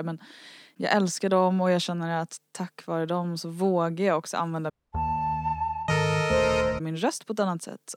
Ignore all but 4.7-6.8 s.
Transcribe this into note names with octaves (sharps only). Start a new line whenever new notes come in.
D#2 A5
G#2 D#3 A4 A#4 D#5
D#1 D2 A3 C5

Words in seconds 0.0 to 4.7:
Men jag älskar dem och jag känner att tack vare dem så vågar jag också använda